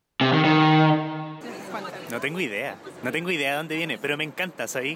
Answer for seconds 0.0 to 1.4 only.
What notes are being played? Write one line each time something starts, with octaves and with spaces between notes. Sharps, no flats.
C3
D#3
D#3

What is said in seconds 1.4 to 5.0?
Cuéntame. No tengo idea, no tengo idea de dónde viene, pero me encanta, ¿sabéis?